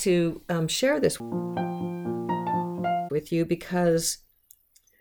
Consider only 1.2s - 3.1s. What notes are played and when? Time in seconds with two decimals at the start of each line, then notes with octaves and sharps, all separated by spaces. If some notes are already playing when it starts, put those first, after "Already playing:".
Already playing: A#2
1.32 F3
1.57 F3 G5
1.81 F3
2.05 A#2
2.29 F3 A#5
2.47 A5
2.53 F3
2.78 F3
2.84 F5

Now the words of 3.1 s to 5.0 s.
with you because